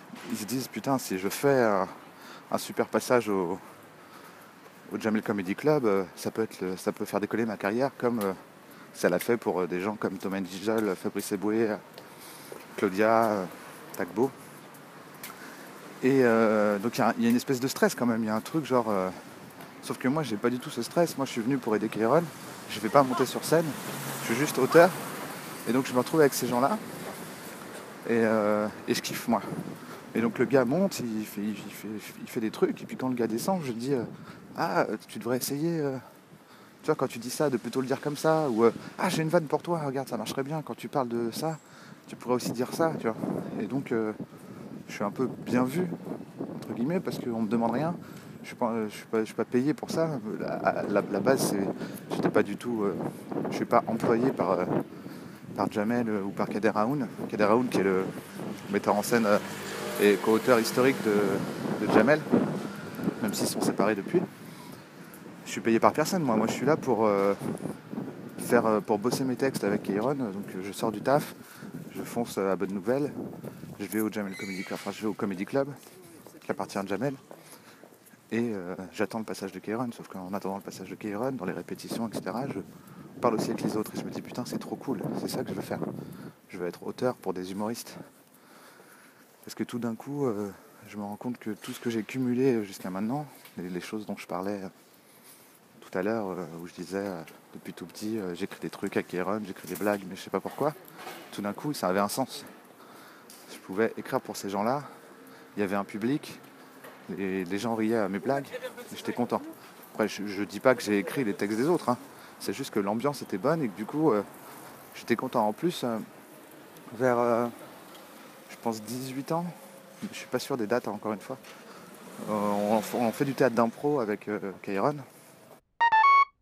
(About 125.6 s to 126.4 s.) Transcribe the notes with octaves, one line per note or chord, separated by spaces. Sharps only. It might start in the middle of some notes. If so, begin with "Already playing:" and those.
A#5
A5
C#6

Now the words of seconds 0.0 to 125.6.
Ils se disent, putain, si je fais un, super passage au, au Jamel Comedy Club, euh, ça peut, être ça peut faire décoller ma carrière comme ça l'a fait pour des gens comme Thomas Dijol, Fabrice Eboué, Claudia, Tagbo. Et euh, donc il y a- une espèce de stress quand même, il y a un truc genre... euh, sauf que moi j'ai pas du tout ce stress, moi je suis venu pour aider Kairon, je vais pas monter sur scène, je suis juste auteur. Et donc je me retrouve avec ces gens-là et, euh, et je kiffe moi. Et donc le gars monte, il fait, il fait, il fait des trucs, et puis quand le gars descend, je dis Ah, tu devrais essayer. tu vois, quand tu dis ça, de plutôt le dire comme ça, ou Ah, j'ai une vanne pour toi, regarde, ça marcherait bien. Quand tu parles de ça, tu pourrais aussi dire ça, tu vois. Et donc, je suis un peu bien vu, entre guillemets, parce qu'on me demande rien. Je pas, euh, suis pas, payé pour ça. La, base, c'est, j'étais pas du tout, euh, je suis pas employé par, euh, par Jamel ou par Kader Aoun. Kader Aoun, qui est le metteur en scène et co-auteur historique de, de Jamel, même s'ils sont séparés depuis. Je suis payé par personne, moi. Moi, je suis là pour faire, pour bosser mes textes avec Kairon. Donc, je sors du taf, je fonce à Bonne Nouvelle, je vais au Jamel Comedy Club, enfin, je vais au Comedy Club, qui appartient à Jamel. Et euh, j'attends le passage de Kairon, sauf qu'en attendant le passage de Kairon, dans les répétitions, etc., je parle aussi avec les autres et je me dis putain c'est trop cool, c'est ça que je veux faire. Je veux être auteur pour des humoristes. Parce que tout d'un coup, euh, je me rends compte que tout ce que j'ai cumulé jusqu'à maintenant, les, choses dont je parlais à l'heure, euh, où je disais euh, depuis tout petit, euh, j'écris des trucs à Kairon, j'écris des blagues, mais je sais pas pourquoi, tout d'un coup ça avait un sens. Je pouvais écrire pour ces gens-là, il y avait un public, les, gens riaient à mes blagues, et j'étais content. Après, je, dis pas que j'ai écrit les textes des autres, hein. c'est juste que l'ambiance était bonne et que du coup, j'étais content. En plus, vers, je pense, 18 ans, je suis pas sûr des dates, encore une fois, on, on fait du théâtre d'impro avec euh, Kairon.